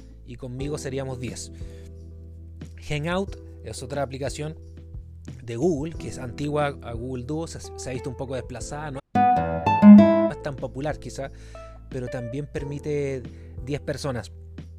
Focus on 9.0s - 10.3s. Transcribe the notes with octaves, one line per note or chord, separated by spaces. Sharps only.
B3
E2
A5
G#3
E4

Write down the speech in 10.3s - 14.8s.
es tan popular quizá, pero también permite 10 personas